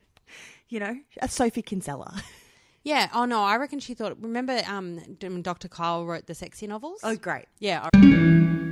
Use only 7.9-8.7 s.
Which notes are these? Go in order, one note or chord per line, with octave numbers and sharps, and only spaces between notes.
G3
C#4
E3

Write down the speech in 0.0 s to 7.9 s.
you know, a Sophie Kinsella. Yeah. Oh no, I reckon she thought. Remember, um, Dr. Kyle wrote the sexy novels. Oh, great. Yeah, I